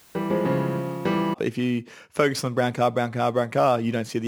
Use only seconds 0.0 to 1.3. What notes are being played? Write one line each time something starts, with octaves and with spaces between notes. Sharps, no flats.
E3 G3
F3 G#3
C#3 F3
E3 G3